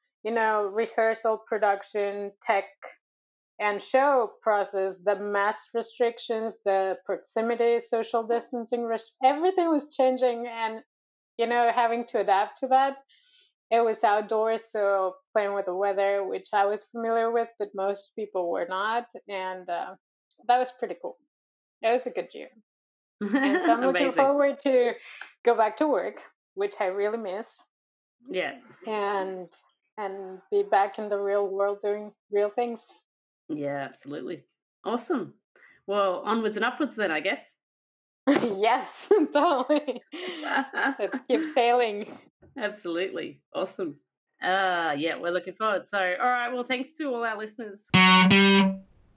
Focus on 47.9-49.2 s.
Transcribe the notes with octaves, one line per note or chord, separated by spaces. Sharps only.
F#3
G3